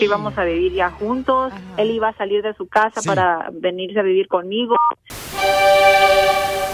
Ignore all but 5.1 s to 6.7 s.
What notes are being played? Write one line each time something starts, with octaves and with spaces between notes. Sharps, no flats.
G4 D5 G5